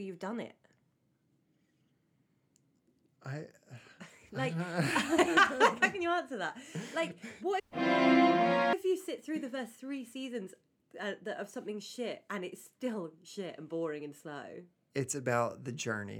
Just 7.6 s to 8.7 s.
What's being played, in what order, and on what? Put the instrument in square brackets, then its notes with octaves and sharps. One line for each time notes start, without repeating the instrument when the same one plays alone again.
[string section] E3 G3 C4 F4
F3 A#3 C#4 F4 A#4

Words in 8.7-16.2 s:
if you sit through the first three seasons uh, of something shit and it's still shit and boring and slow? it's about the journey,